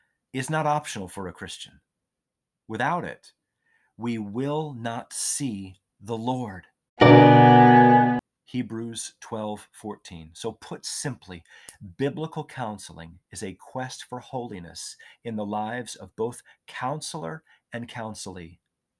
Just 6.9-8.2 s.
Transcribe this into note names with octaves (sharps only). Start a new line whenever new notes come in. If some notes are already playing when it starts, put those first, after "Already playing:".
B2 D3 B3 F#4 A#4 D5 G#5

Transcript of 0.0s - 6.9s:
is not optional for a Christian. Without it, we will not see the Lord.